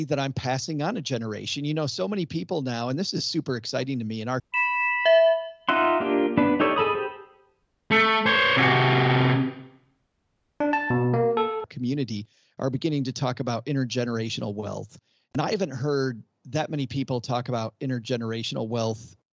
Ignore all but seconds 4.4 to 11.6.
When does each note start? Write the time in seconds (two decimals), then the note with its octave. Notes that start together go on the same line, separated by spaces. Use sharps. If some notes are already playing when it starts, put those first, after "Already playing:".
4.54 B5 E7
5.06 E5
5.69 D#4 F4 E5 F#5 C6
6.00 A#3 D4 F4 G4
6.37 B3 D4 B4
6.60 D#4 G4 A4 C#5 D5
6.76 G#4 A4 B5 D#6
6.95 G4 C5
7.91 A3
8.26 C5 C#5
8.57 C3 F#4
10.60 D4
10.73 A5
10.90 B2
11.14 A#3
11.37 A4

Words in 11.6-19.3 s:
community, are beginning to talk about intergenerational wealth. And I haven't heard that many people talk about intergenerational wealth